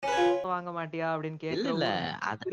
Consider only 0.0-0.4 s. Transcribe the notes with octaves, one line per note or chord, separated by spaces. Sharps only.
C#4 F4 B4 C#5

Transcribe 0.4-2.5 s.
வாங்க மாட்டியா? அப்படின்னு இல்ல கேட்கிற இல்ல